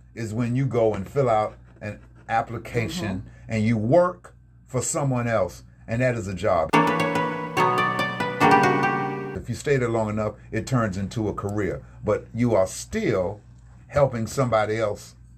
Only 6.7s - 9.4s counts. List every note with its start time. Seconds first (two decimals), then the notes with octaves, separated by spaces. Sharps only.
6.73 E3 A#3 D4 C#5
6.87 B4
7.00 C#5
7.15 B4
7.57 B2 F#3 B3 C#5
7.78 D5
7.99 D5
8.20 B4
8.40 C#3 G3 A#3 D4 F#4
8.51 G4
8.63 F#4
8.83 G4